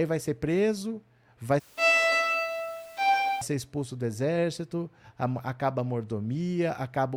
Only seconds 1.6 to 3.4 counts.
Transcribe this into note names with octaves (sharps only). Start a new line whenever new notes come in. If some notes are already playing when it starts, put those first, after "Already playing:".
E5
G5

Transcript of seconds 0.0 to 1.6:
vai ser preso, vai